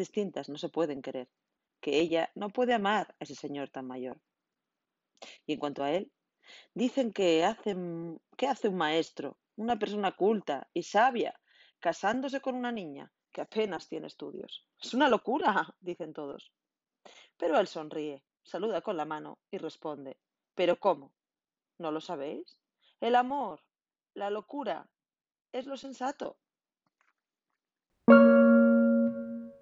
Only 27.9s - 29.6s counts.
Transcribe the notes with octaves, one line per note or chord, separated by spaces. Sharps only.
A#3 C#5 F6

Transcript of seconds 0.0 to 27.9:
distintas no se pueden querer, que ella no puede amar a ese señor tan mayor. Y en cuanto a él, dicen que hace, que hace un maestro, una persona culta y sabia, casándose con una niña que apenas tiene estudios. Es una locura, dicen todos. Pero él sonríe, saluda con la mano y responde, ¿pero cómo? ¿No lo sabéis? El amor, la locura, es lo sensato.